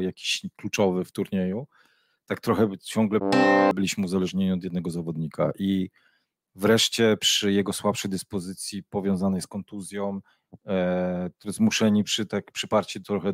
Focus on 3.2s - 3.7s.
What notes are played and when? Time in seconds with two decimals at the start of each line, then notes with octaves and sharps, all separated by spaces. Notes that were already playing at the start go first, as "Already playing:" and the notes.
Already playing: G2
3.32 C4